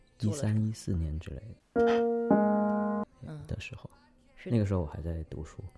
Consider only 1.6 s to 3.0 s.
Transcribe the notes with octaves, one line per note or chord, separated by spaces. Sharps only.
A#3
G#3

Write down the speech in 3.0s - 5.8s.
嗯。的时候，是那个时候我还在读书。